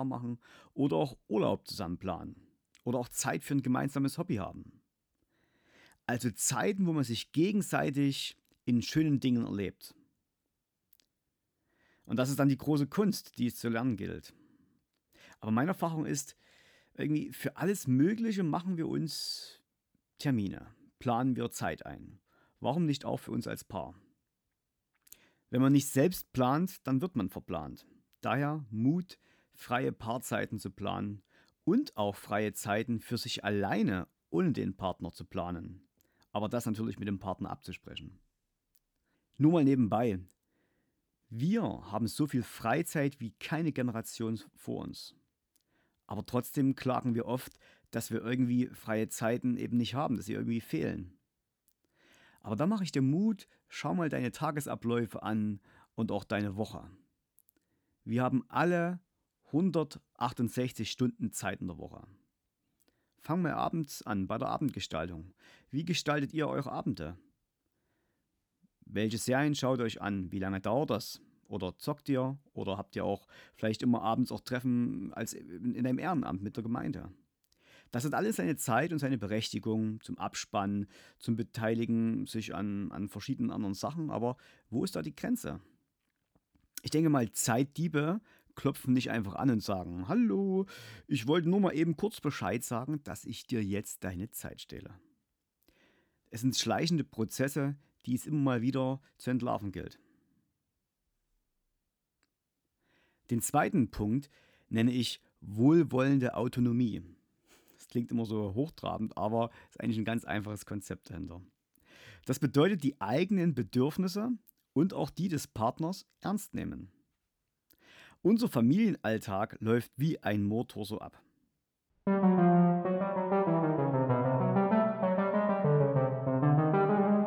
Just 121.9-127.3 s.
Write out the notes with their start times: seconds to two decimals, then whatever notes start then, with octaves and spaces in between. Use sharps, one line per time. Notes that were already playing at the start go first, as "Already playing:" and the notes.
122.07 G3
122.23 F#3
122.38 F3
122.85 F#3
123.01 G3
123.16 F#3
123.31 G3
123.47 E3
123.62 D#3
123.78 C#3
123.93 C3
124.09 B2
124.25 C3
124.40 F#3
124.56 G3
124.71 A3
125.02 F#3
125.18 G3
125.34 G#3
125.49 G3
125.64 D3
125.80 C#3
125.96 C3
126.27 C3
126.42 D3
126.58 D#3
126.73 G3
126.89 G#3
126.98 G3
127.07 G#3